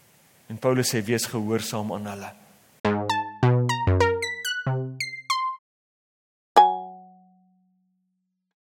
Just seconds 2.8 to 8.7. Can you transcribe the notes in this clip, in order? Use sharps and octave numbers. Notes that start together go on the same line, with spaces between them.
G#2
A5
B2
A#5
F#2
A#4
B6
F#6
C3
C7
C6
F#3 G#5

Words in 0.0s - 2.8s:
En Paulus sê wees gehoorsaam aan hulle.